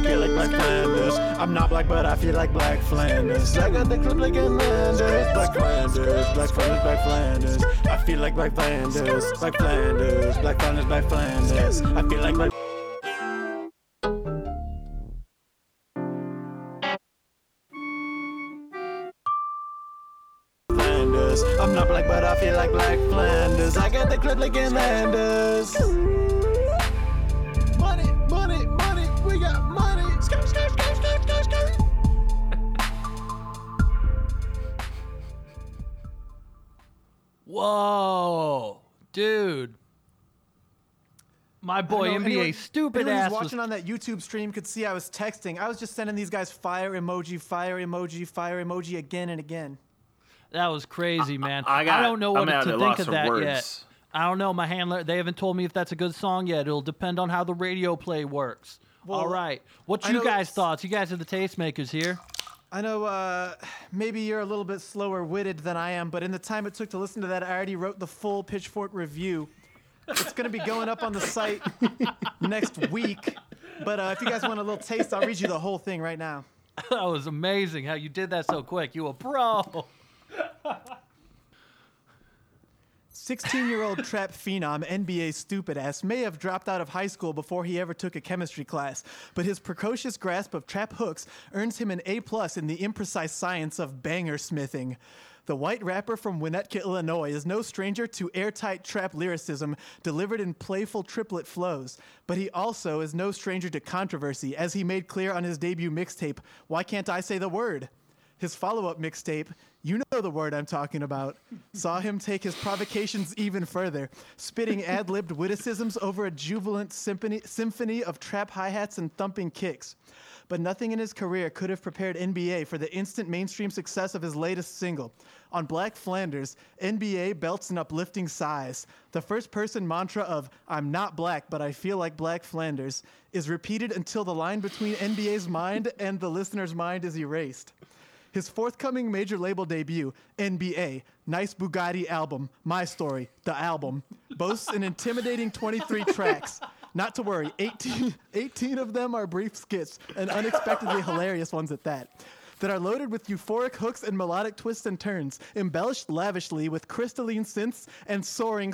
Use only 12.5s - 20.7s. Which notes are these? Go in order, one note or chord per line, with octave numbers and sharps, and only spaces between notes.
A2 B4 C#6
G2 A#3 G4 G5 G6
A3 F4 G5 E6
E4 E5
D#1 G#3 G#4 B4
D1 D#3 D4 G4 E6
D2 F5
E1
C3 F3 D4
G3 C#4
D4 C#6
F#4 G4 F5
D6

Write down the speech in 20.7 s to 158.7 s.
Flanders. I'm not black, but I feel like Black Flanders. I got the clip like Landers. Money, money, money, we got money. Whoa, dude. My boy I don't know, NBA anyone- stupid anyone who's ass was watching on that YouTube stream could see I was texting. I was just sending these guys fire emoji, fire emoji, fire emoji again and again. That was crazy, man. I got- don't know what I'm at to think loss of that words. yet. I don't know. My handler, they haven't told me if that's a good song yet. It'll depend on how the radio play works. Well, All right. What's you guys' thoughts? You guys are the tastemakers here. I know uh, maybe you're a little bit slower witted than I am, but in the time it took to listen to that, I already wrote the full Pitchfork review. It's going to be going up on the site next week. But uh, if you guys want a little taste, I'll read you the whole thing right now. that was amazing how you did that so quick. You a pro. 16 year old trap phenom, NBA stupid ass, may have dropped out of high school before he ever took a chemistry class, but his precocious grasp of trap hooks earns him an A plus in the imprecise science of banger smithing. The white rapper from Winnetka, Illinois is no stranger to airtight trap lyricism delivered in playful triplet flows, but he also is no stranger to controversy, as he made clear on his debut mixtape, Why Can't I Say the Word? His follow up mixtape, you know the word I'm talking about, saw him take his provocations even further, spitting ad libbed witticisms over a jubilant symphony, symphony of trap hi hats and thumping kicks. But nothing in his career could have prepared NBA for the instant mainstream success of his latest single. On Black Flanders, NBA belts an uplifting sighs. The first person mantra of, I'm not black, but I feel like Black Flanders, is repeated until the line between NBA's mind and the listener's mind is erased. His forthcoming major label debut, NBA, Nice Bugatti album, My Story, the album, boasts an intimidating 23 tracks. Not to worry, 18, 18 of them are brief skits, and unexpectedly hilarious ones at that, that are loaded with euphoric hooks and melodic twists and turns, embellished lavishly with crystalline synths and soaring